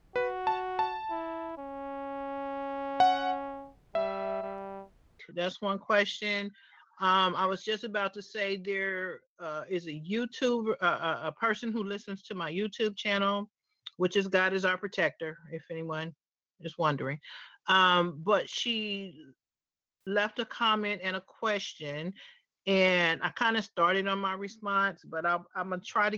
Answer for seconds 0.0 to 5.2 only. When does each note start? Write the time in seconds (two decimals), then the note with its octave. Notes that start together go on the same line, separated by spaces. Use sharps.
0.15 F#4 B4
0.47 A5
0.79 A5
1.10 E4
1.58 C#4
3.00 F#5
3.95 G3 E5
4.42 G3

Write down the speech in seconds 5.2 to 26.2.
That's one question. Um, I was just about to say there uh, is a YouTube, uh, a person who listens to my YouTube channel, which is God is our protector. If anyone is wondering, um, but she left a comment and a question and I kind of started on my response, but I'm, I'm going to try to